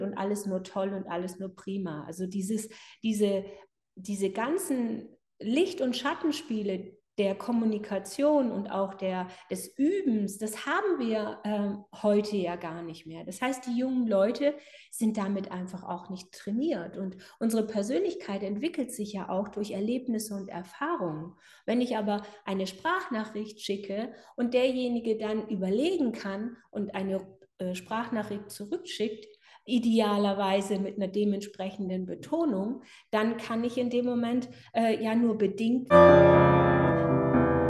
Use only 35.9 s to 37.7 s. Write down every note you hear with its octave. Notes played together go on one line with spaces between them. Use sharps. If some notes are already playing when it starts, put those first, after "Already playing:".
Already playing: F2 F3 D5 D6
C#3
C#2
C#2
E3
C3
E2